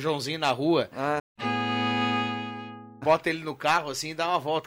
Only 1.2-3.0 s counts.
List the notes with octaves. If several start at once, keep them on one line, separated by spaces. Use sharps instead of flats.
A2 B3 G#4